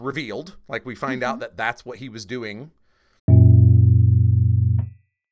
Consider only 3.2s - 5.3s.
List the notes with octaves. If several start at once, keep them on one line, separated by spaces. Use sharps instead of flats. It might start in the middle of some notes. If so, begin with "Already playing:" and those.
F#2 A#2